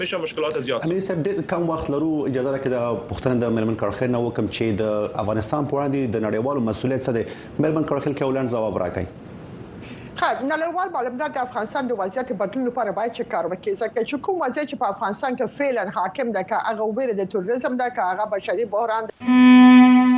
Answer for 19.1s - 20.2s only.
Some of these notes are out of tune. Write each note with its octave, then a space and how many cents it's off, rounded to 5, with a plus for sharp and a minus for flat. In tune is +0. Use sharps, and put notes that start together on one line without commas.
B3 +30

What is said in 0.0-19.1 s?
میشه مشکلات زیاد امیر صاحب کم وخت لرو اجازه راکړه د پښتنه د ملمن کړخې نه وکم چې د افغانستان په وړاندې د نړیوالو مسولیت څه دی؟ ملمن کړخې کې ولن جواب راکړي خب نړیوال معلومات د افغانستان د وضعیت بدلون لپاره باید چې کار وکړي ځکه چې کوم وضعیت چې په افغانستان کې فعلا حاکم ده که هغه ویره د تروریزم ده که هغه بشري بحران